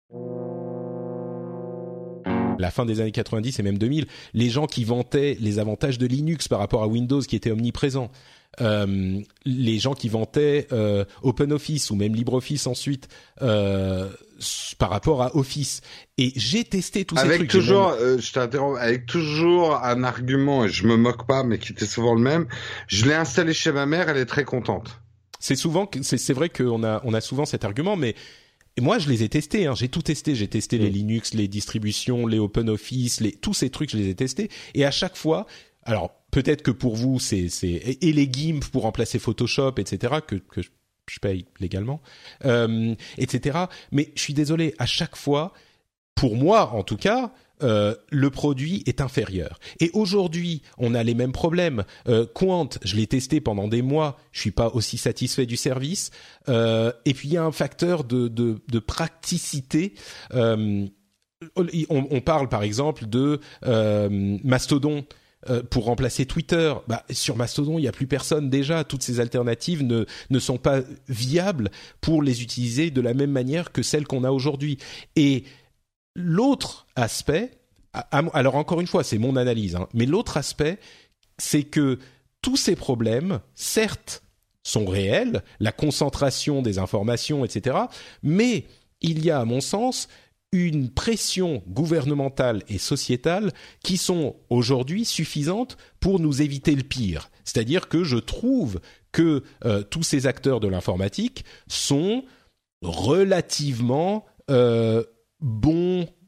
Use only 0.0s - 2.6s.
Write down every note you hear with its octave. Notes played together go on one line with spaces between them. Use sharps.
B2 F3
F#2 A#2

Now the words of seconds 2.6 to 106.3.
la fin des années 90 et même 2000, les gens qui vantaient les avantages de Linux par rapport à Windows qui était omniprésent. Euh, les gens qui vantaient euh, OpenOffice ou même LibreOffice ensuite euh, par rapport à Office. Et j'ai testé tous avec ces trucs. Toujours, euh, je t'interromps, avec toujours un argument, et je me moque pas, mais qui était souvent le même. Je l'ai installé chez ma mère, elle est très contente. C'est souvent, c'est vrai qu'on a, on a souvent cet argument, mais moi, je les ai testés. Hein. J'ai tout testé. J'ai testé les Linux, les distributions, les OpenOffice, les tous ces trucs. Je les ai testés. Et à chaque fois, alors peut-être que pour vous, c'est c'est et les GIMP pour remplacer Photoshop, etc. Que que je paye légalement, euh, etc. Mais je suis désolé. À chaque fois, pour moi, en tout cas, euh, le produit est inférieur. Et aujourd'hui, on a les mêmes problèmes. Euh, Quant, je l'ai testé pendant des mois, je suis pas aussi satisfait du service. Euh, et puis il y a un facteur de, de, de praticité. Euh, on, on, parle par exemple de euh, Mastodon pour remplacer Twitter. Bah, sur Mastodon, il n'y a plus personne déjà. Toutes ces alternatives ne, ne sont pas viables pour les utiliser de la même manière que celles qu'on a aujourd'hui. Et L'autre aspect, alors encore une fois, c'est mon analyse, hein, mais l'autre aspect, c'est que tous ces problèmes, certes, sont réels, la concentration des informations, etc., mais il y a, à mon sens, une pression gouvernementale et sociétale qui sont aujourd'hui suffisantes pour nous éviter le pire. C'est-à-dire que je trouve que euh, tous ces acteurs de l'informatique sont relativement euh, bons